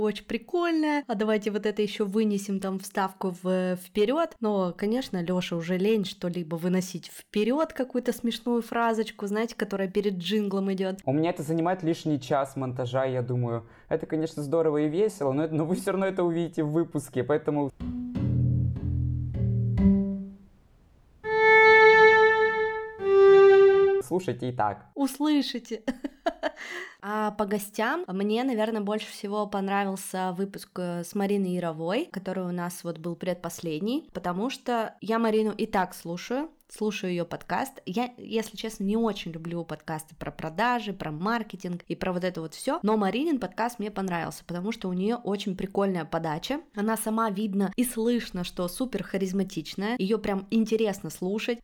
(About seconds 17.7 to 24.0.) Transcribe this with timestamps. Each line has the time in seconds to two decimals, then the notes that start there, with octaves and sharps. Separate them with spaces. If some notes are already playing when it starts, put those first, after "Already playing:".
17.80 B3
18.15 E1 F2
18.76 E1
19.34 D#1
19.77 G3
21.28 A4
23.03 G4